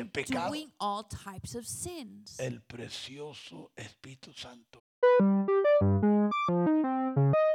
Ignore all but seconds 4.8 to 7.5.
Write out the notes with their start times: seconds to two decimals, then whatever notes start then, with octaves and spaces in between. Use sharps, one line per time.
5.03 B4
5.20 G3
5.48 G4
5.64 D5
5.81 G2
6.03 G#3
6.31 D6
6.49 F3
6.66 D#4
6.84 C4
7.16 C#3
7.33 D#5